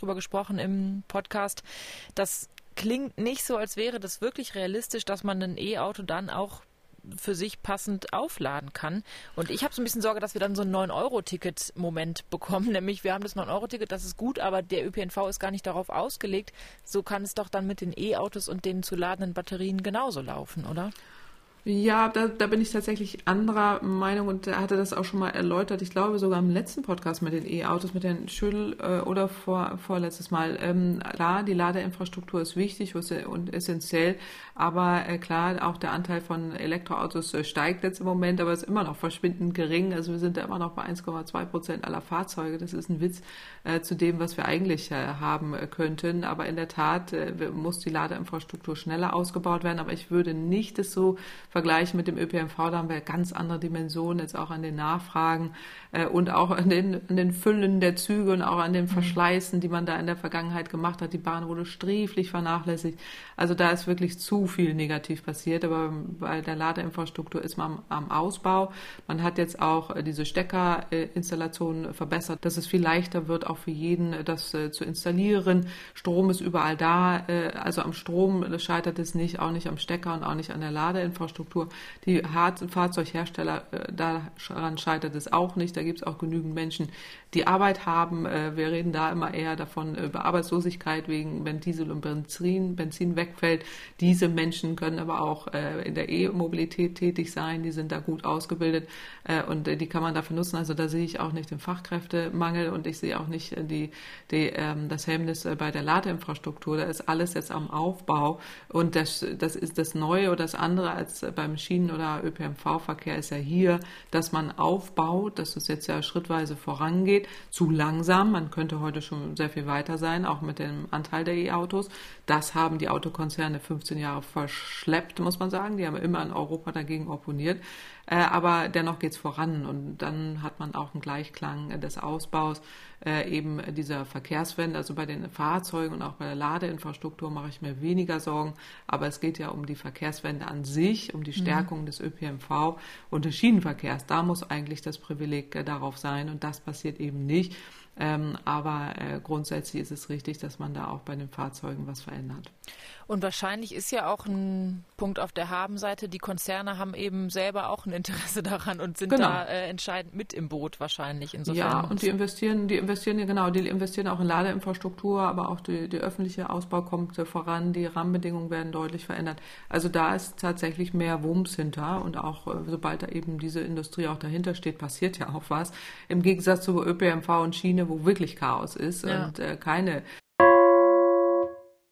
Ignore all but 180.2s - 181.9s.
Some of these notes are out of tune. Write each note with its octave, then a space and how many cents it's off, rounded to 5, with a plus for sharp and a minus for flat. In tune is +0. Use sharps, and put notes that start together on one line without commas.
F4 -10 C#5 +0 B5 +0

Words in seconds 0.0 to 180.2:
drüber gesprochen im Podcast. Das klingt nicht so, als wäre das wirklich realistisch, dass man ein E-Auto dann auch für sich passend aufladen kann. Und ich habe so ein bisschen Sorge, dass wir dann so ein 9-Euro-Ticket-Moment bekommen. Nämlich, wir haben das 9-Euro-Ticket, das ist gut, aber der ÖPNV ist gar nicht darauf ausgelegt. So kann es doch dann mit den E-Autos und den zu ladenden Batterien genauso laufen, oder? Ja, da, da bin ich tatsächlich anderer Meinung und hatte das auch schon mal erläutert. Ich glaube sogar im letzten Podcast mit den E-Autos, mit den Schüttel äh, oder vor, vorletztes Mal. Ähm, klar, die Ladeinfrastruktur ist wichtig und essentiell, aber äh, klar, auch der Anteil von Elektroautos äh, steigt jetzt im Moment, aber ist immer noch verschwindend gering. Also wir sind da immer noch bei 1,2 Prozent aller Fahrzeuge. Das ist ein Witz äh, zu dem, was wir eigentlich äh, haben äh, könnten. Aber in der Tat äh, muss die Ladeinfrastruktur schneller ausgebaut werden. Aber ich würde nicht es so vergleichen mit dem ÖPNV, da haben wir ganz andere Dimensionen jetzt auch an den Nachfragen äh, und auch an den, an den Füllen der Züge und auch an den mhm. Verschleißen, die man da in der Vergangenheit gemacht hat. Die Bahn wurde sträflich vernachlässigt. Also da ist wirklich zu viel negativ passiert, aber bei der Ladeinfrastruktur ist man am, am Ausbau. Man hat jetzt auch äh, diese Steckerinstallation verbessert, dass es viel leichter wird, auch für jeden äh, das äh, zu installieren. Strom ist überall da, äh, also am Strom scheitert es nicht, auch nicht am Stecker und auch nicht an der Ladeinfrastruktur. Infrastruktur. Die Fahrzeughersteller, äh, daran scheitert es auch nicht. Da gibt es auch genügend Menschen, die Arbeit haben. Äh, wir reden da immer eher davon äh, über Arbeitslosigkeit wegen, wenn Diesel und Benzin, Benzin wegfällt. Diese Menschen können aber auch in der E-Mobilität tätig sein. Die sind da gut ausgebildet und die kann man dafür nutzen. Also da sehe ich auch nicht den Fachkräftemangel und ich sehe auch nicht die, die, ähm, das Hemmnis bei der Ladeinfrastruktur. Da ist alles jetzt am Aufbau und das, das ist das Neue oder das andere als beim Schienen- oder ÖPNV-Verkehr ist ja hier, dass man aufbaut, dass es jetzt ja schrittweise vorangeht, zu langsam. Man könnte heute schon sehr viel weiter sein, auch mit dem Anteil der E-Autos. Das haben die Autokonzerne 15 Jahre verschleppt, muss man sagen. Die haben immer in Europa dagegen opponiert. Äh, aber dennoch geht's voran und dann hat man auch einen Gleichklang des Ausbaus äh, eben dieser Verkehrswende. Also bei den Fahrzeugen und auch bei der Ladeinfrastruktur mache ich mir weniger Sorgen, aber es geht ja um die Verkehrswende an sich, um die mhm. Stärkung mhm. des ÖPNV und des Schienenverkehrs. Da muss eigentlich das Privileg äh, darauf sein und das passiert eben nicht. Ähm, aber grundsätzlich ist es richtig, dass man da auch bei den Fahrzeugen was verändert. Und wahrscheinlich ist ja auch ein Punkt auf der Habenseite, die Konzerne haben eben selber auch ein Interesse daran und sind genau. da äh, entscheidend mit im Boot wahrscheinlich. Insofern ja, und die investieren, die investieren ja genau, die investieren auch in Ladeinfrastruktur, aber auch die, die öffentliche Ausbau kommt voran, die Rahmenbedingungen werden deutlich verändert. Also da ist tatsächlich mehr Wumms hinter und auch äh, sobald da eben diese Industrie auch dahinter steht, passiert ja auch was. Im Gegensatz zu ÖPMV und Schiene, wo wirklich Chaos ist ja. und äh, keine,